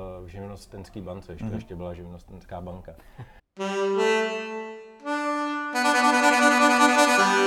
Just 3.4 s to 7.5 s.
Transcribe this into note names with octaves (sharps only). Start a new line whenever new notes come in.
G3
A3
D4
B3
D4
B3
D4
B3
D4
B3
D4
B3
D4
B3
D4
B3
D4
B3
G3